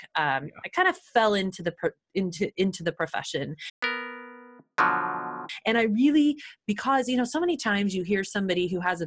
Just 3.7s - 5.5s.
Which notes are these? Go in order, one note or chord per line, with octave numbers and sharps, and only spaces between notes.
B3 A#4
B2 D3 F3 F#3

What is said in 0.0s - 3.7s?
Um, yeah. i kind of fell into the into into the profession.